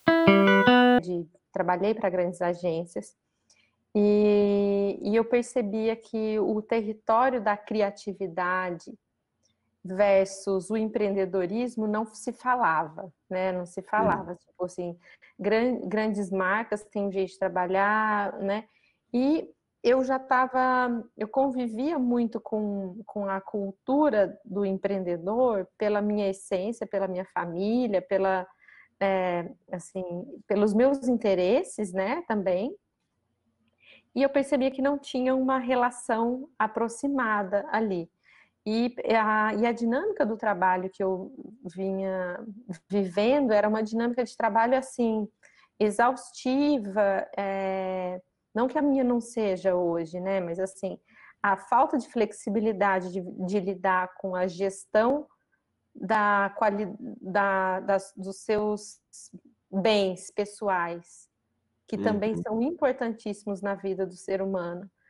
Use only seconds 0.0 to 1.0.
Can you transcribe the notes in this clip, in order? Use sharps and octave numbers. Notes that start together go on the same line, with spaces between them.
E4
G3
B4
B3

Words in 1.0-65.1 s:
De trabalhei para grandes agências e, e eu percebia que o território da criatividade versus o empreendedorismo não se falava, né? Não se falava, uhum. tipo assim, gran, grandes marcas têm um jeito de trabalhar, né? E eu já estava, eu convivia muito com, com a cultura do empreendedor pela minha essência, pela minha família, pela, é, assim, pelos meus interesses, né, também. E eu percebia que não tinha uma relação aproximada ali. E a, e a dinâmica do trabalho que eu vinha vivendo era uma dinâmica de trabalho assim, exaustiva, é, não que a minha não seja hoje, né, mas assim, a falta de flexibilidade de, de lidar com a gestão da, quali, da, das, dos seus bens pessoais, que uhum. também são importantíssimos na vida do ser humano,